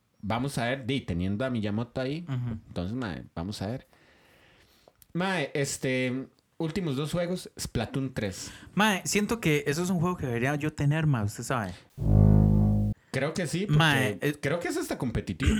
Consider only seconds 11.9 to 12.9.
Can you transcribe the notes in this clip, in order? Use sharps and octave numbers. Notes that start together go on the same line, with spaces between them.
G#1